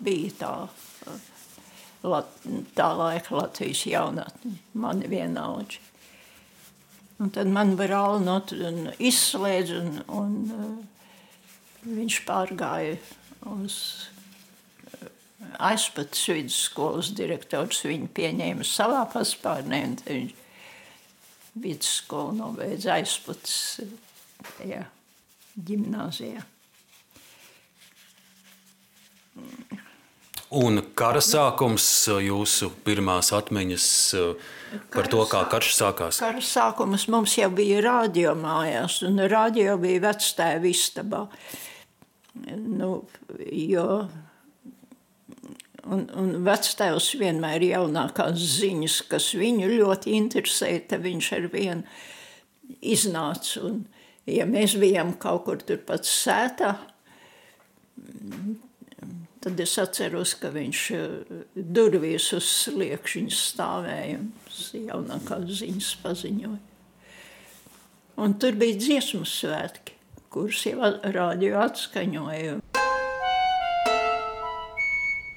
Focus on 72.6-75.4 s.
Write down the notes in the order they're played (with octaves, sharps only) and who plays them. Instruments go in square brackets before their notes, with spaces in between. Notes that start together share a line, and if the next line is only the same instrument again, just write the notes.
[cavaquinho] C5 G#5
[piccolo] F#5
F5
[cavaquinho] A4 E5
[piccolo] B5
C#7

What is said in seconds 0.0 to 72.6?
bija tā, tā laika Latvijas jaunatne, mani vienaudži. Un tad man brāli no izslēdz un, un viņš pārgāja uz aizpats vidusskolas direktors. Viņu pieņēma savā paspārnē un viņš vidusskolu nobeidza aizpats tajā ģimnāzijā. Un kara sākums, jūsu pirmās atmiņas par to, kā karš sākās? Kara sākums mums jau bija rādio mājās, un rādio bija vectēva istabā. Nu, jo Un, un vectēvs vienmēr ir jaunākās ziņas, kas viņu ļoti interesē, tad viņš ar vienu iznāca un ja mēs bijām kaut kur turpat sētā, tad es atceros, ka viņš durvīs uz sliekšņa stāvēja un jaunākās ziņas paziņoja. Un tur bija dziesmu svētki, kurus jau rādio atskaņoja,